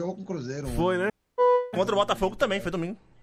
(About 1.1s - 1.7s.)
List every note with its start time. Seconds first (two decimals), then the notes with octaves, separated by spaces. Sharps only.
1.38 B4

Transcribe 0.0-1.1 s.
Jogou com o Cruzeiro. um- Foi, né?